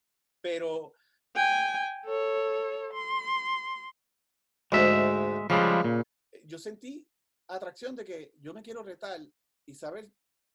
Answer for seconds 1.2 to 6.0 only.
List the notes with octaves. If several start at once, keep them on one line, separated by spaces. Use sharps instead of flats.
G5 G#5
A4 C#5
C6
D2 G#2 G#3 E5
C#3 F3 G3 G#3
A#2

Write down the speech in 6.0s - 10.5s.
eh, yo sentí atracción de que yo me quiero retar y saber